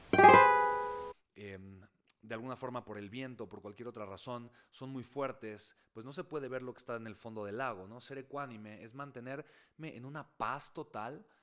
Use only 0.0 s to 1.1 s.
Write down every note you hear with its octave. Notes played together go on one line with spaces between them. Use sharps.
G5
G4
G#4
C5
B4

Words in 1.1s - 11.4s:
em, de alguna forma por el viento, por cualquier otra razón, son muy fuertes, pues no se puede ver lo que está en el fondo del lago. ¿no? Ser ecuánime es mantenerme en una paz total